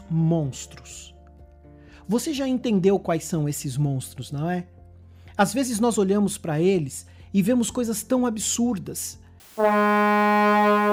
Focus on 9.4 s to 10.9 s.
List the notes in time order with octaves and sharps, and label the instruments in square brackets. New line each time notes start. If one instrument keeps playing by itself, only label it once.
[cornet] G#3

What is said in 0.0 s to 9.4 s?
monstros. Você já entendeu quais são esses monstros, não é? Às vezes nós olhamos para eles e vemos coisas tão absurdas